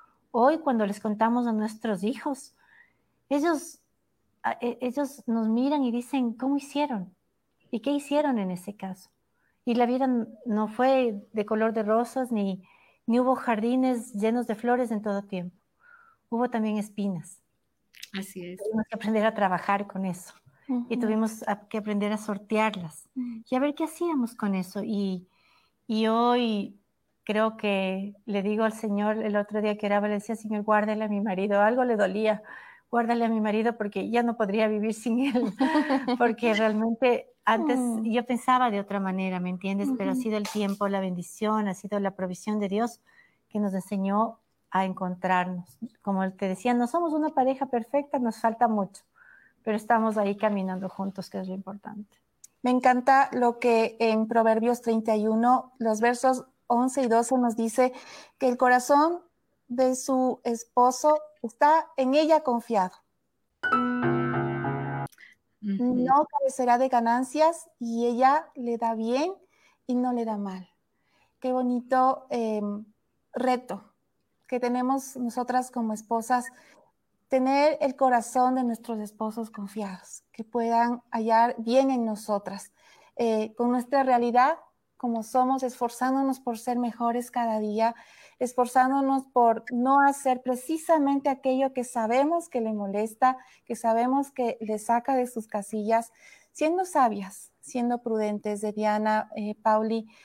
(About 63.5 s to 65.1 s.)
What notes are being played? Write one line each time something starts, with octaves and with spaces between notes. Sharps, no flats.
F#6
B3 E6
C#2
C#2
C#3